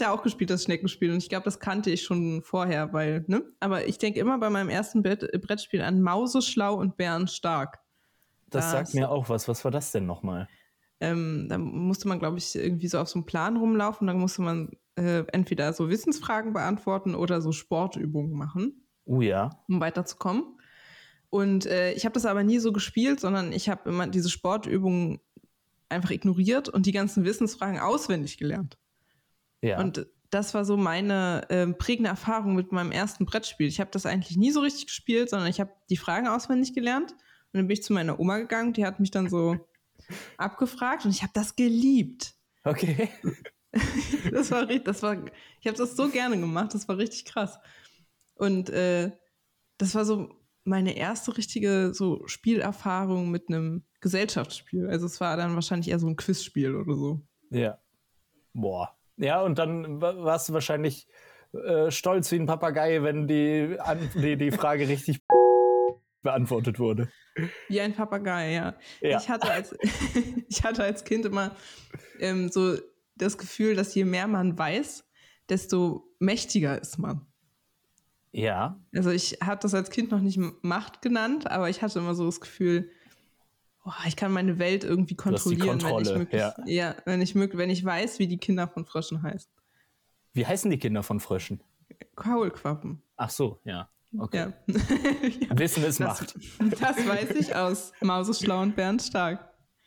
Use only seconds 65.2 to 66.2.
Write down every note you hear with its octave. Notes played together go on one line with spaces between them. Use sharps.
F#4 B4 G#5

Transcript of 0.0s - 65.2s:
ja auch gespielt, das Schneckenspiel, und ich glaube, das kannte ich schon vorher, weil, ne? Aber ich denke immer bei meinem ersten Brett, Brettspiel an Mause schlau und Bären stark. Das, das sagt mir auch was. Was war das denn nochmal? Ähm, da musste man, glaube ich, irgendwie so auf so einem Plan rumlaufen. Dann musste man äh, entweder so Wissensfragen beantworten oder so Sportübungen machen. Oh ja. Um weiterzukommen. Und äh, ich habe das aber nie so gespielt, sondern ich habe immer diese Sportübungen einfach ignoriert und die ganzen Wissensfragen auswendig gelernt. Ja. Und das war so meine ähm, prägende Erfahrung mit meinem ersten Brettspiel. Ich habe das eigentlich nie so richtig gespielt, sondern ich habe die Fragen auswendig gelernt. Und dann bin ich zu meiner Oma gegangen, die hat mich dann so abgefragt und ich habe das geliebt. Okay. das war richtig, das war, ich habe das so gerne gemacht, das war richtig krass. Und äh, das war so meine erste richtige so Spielerfahrung mit einem Gesellschaftsspiel. Also es war dann wahrscheinlich eher so ein Quizspiel oder so. Ja. Boah. Ja, und dann warst du wahrscheinlich äh, stolz wie ein Papagei, wenn die, an, die, die Frage richtig